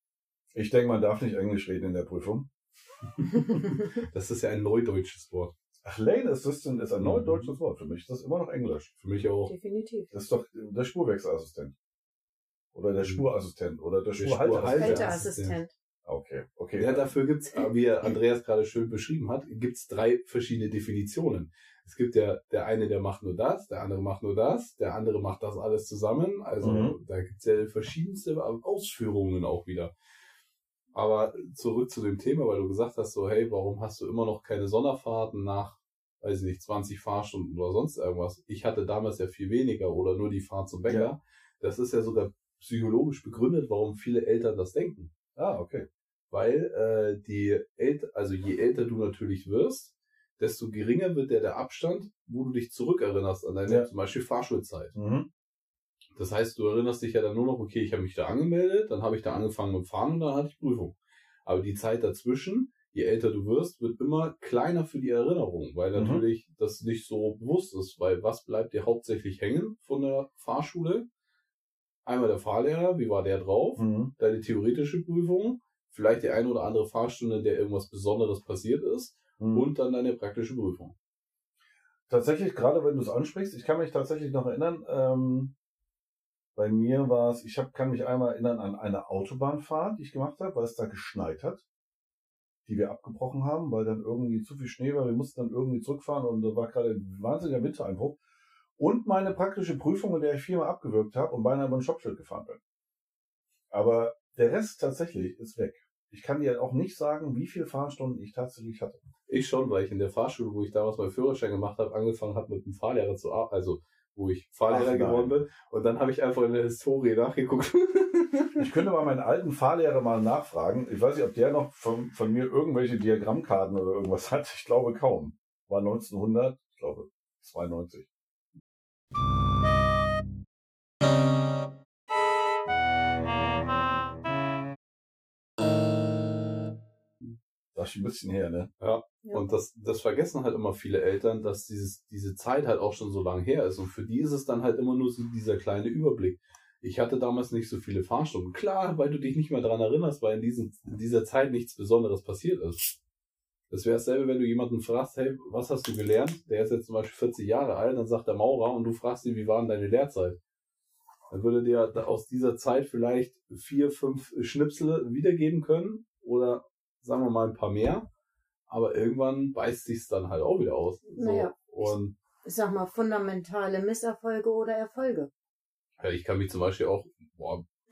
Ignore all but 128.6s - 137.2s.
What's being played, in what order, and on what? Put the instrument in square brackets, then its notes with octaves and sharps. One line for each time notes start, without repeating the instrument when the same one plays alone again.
[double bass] G1 C2 [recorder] D6
[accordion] D#5
[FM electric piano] C#3 C4 [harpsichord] G3 C#4 D#4
[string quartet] G#4 D#5 B5 [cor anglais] A4
[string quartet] E2 B2 [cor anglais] F#5
[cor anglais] A#3
C4
[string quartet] C#3 [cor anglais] E4
[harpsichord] A2 D#3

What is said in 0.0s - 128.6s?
Ich denke, man darf nicht Englisch reden in der Prüfung. Das ist ja ein neudeutsches Wort. Ach, Lane Assistant ist ein Mhm. neudeutsches Wort. Für mich ist das immer noch Englisch. Für mich auch. Definitiv. Das ist doch der Spurwechselassistent. Oder der Mhm. Spurassistent. Oder der Der Spurhalteassistent. Halteassistent. Halteassistent. Okay, okay. Ja, dafür gibt's, wie Andreas gerade schön beschrieben hat, gibt's drei verschiedene Definitionen. Es gibt ja der eine, der macht nur das, der andere macht nur das, der andere macht das alles zusammen. Also Mhm. da gibt's ja verschiedenste Ausführungen auch wieder. Aber zurück zu dem Thema, weil du gesagt hast, so, hey, warum hast du immer noch keine Sonderfahrten nach, weiß ich nicht, 20 Fahrstunden oder sonst irgendwas? Ich hatte damals ja viel weniger oder nur die Fahrt zum Bäcker. Ja. Das ist ja sogar psychologisch begründet, warum viele Eltern das denken Ah, okay. weil äh, die älter, also je älter du natürlich wirst, desto geringer wird der der Abstand, wo du dich zurückerinnerst an deine Ja. zum Beispiel Fahrschulzeit. Mhm. Das heißt, du erinnerst dich ja dann nur noch, okay, ich habe mich da angemeldet, dann habe ich da angefangen mit Fahren und dann hatte ich Prüfung. Aber die Zeit dazwischen, je älter du wirst, wird immer kleiner für die Erinnerung, weil Mhm. natürlich das nicht so bewusst ist, weil was bleibt dir hauptsächlich hängen von der Fahrschule? Einmal der Fahrlehrer, wie war der drauf? Mhm. deine theoretische Prüfung, vielleicht die eine oder andere Fahrstunde, in der irgendwas Besonderes passiert ist Mhm. und dann deine praktische Prüfung. Tatsächlich, gerade wenn du es ansprichst, ich kann mich tatsächlich noch erinnern, ähm, bei mir war es, ich hab, kann mich einmal erinnern an eine Autobahnfahrt, die ich gemacht habe, weil es da geschneit hat, die wir abgebrochen haben, weil dann irgendwie zu viel Schnee war. Wir mussten dann irgendwie zurückfahren und da war gerade ein wahnsinniger Wintereinbruch. Und meine praktische Prüfung, in der ich viermal abgewürgt habe und beinahe über ein Stoppschild gefahren bin. Aber der Rest tatsächlich ist weg. Ich kann dir auch nicht sagen, wie viele Fahrstunden ich tatsächlich hatte. Ich schon, weil ich in der Fahrschule, wo ich damals meinen Führerschein gemacht habe, angefangen habe mit einem Fahrlehrer zu arbeiten, also wo ich Fahrlehrer Ach, geworden bin. Und dann habe ich einfach in der Historie nachgeguckt. Ich könnte mal meinen alten Fahrlehrer mal nachfragen. Ich weiß nicht, ob der noch von, von mir irgendwelche Diagrammkarten oder irgendwas hat. Ich glaube kaum. War 1900, ich glaube 92.